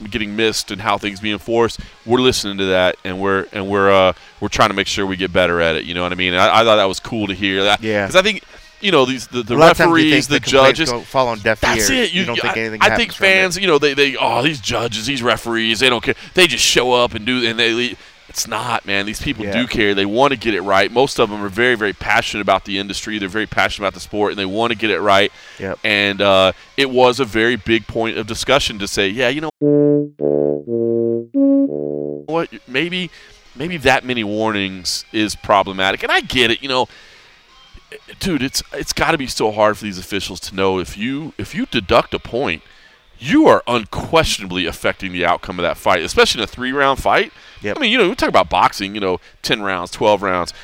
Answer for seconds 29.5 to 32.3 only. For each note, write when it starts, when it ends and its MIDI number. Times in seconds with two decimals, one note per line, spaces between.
29.61 30.00 50
30.20 30.54 38
30.68 31.17 46
31.35 31.64 61
31.68 32.18 38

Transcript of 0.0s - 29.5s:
getting missed and how things being enforced, we're listening to that, and we're and we're uh, we're trying to make sure we get better at it. You know what I mean? And I, I thought that was cool to hear. That, Yeah. because I think. You know these the, the a lot of times you referees, the, complaints judges. fall on deaf That's ears. it. You, don't think I, anything I think fans, you know, they, they oh these judges, these referees, they don't care. They just show up and do and they. leave. It's not, man. These people Yeah. do care. They want to get it right. Most of them are very, very passionate about the industry. They're very passionate about the sport, and they want to get it right. Yep. And uh, it was a very big point of discussion to say, yeah, you know